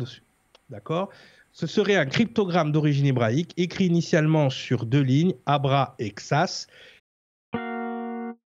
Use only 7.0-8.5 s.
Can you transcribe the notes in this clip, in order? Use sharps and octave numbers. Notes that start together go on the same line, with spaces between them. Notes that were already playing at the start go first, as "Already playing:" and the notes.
A#3 F#4 F5